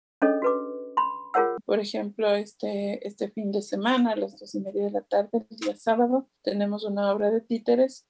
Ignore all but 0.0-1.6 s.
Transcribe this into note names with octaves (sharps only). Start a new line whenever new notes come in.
C#4 D4 G#4 A4 C#5 D#5
F#4 B4 D6
B5 C6
F4 G#4 A#4 C#5 F#5 E6